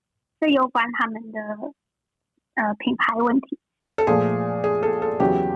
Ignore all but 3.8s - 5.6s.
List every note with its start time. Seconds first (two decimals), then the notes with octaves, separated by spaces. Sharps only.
3.98 A4
4.07 A#2 F3 A3 G#4
4.64 G#4
4.83 A4
5.02 A4
5.20 E2 C#3 F#3 B3 G4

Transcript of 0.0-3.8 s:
这攸关他们的呃品牌问题，